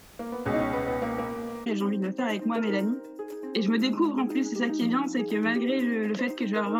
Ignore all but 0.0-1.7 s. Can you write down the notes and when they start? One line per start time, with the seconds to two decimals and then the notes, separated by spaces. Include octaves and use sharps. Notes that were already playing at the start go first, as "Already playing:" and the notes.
0.19 A#3
0.32 B3
0.45 C#2 B2 G#3 C#4
0.54 D#4
0.59 C#4
0.73 B3
0.87 B3
1.02 A#3
1.18 A#3